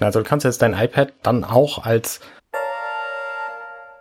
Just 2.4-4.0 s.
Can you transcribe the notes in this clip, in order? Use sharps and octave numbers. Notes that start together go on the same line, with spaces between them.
A#4 C#5 D5 F5 A5 A#5